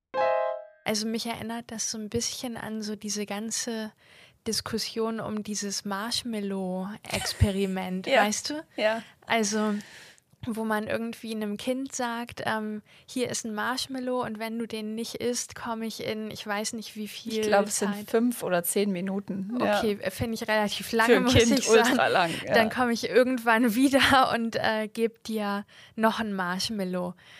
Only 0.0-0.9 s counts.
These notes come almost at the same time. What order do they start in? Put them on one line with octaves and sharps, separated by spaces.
C5 G#5 E5 D#5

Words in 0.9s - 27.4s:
Also mich erinnert das so ein bisschen an so diese ganze Diskussion um dieses Marshmallow-Experiment, ja. weißt du? Ja. Also wo man irgendwie einem Kind sagt, ähm, hier ist ein Marshmallow und wenn du den nicht isst, komme ich in, ich weiß nicht wie viel. Ich glaube, es sind fünf oder zehn Minuten. Okay, ja. finde ich relativ lange, Für ein muss kind ich sagen. ultra lang. Ja. Dann komme ich irgendwann wieder und äh, gebe dir noch ein Marshmallow.